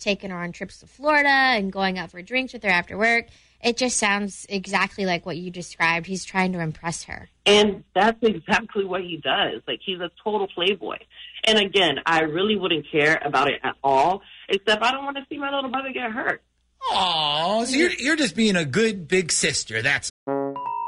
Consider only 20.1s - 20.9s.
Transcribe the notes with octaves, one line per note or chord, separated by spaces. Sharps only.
C#3
B5
A#5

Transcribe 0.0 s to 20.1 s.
taking her on trips to Florida and going out for drinks with her after work. It just sounds exactly like what you described. He's trying to impress her. And that's exactly what he does. Like he's a total playboy. And again, I really wouldn't care about it at all, except I don't want to see my little brother get hurt. Oh, so you're you're just being a good big sister. That's